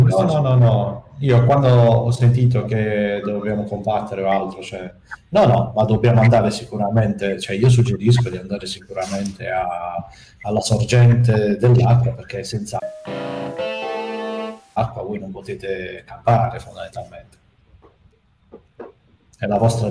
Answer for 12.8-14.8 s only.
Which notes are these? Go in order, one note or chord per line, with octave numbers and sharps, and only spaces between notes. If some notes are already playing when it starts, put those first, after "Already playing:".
D#5
C#3 E3 G3
A3 A4 C5
C2 G5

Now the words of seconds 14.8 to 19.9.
acqua voi non potete campare, fondamentalmente. È la vostra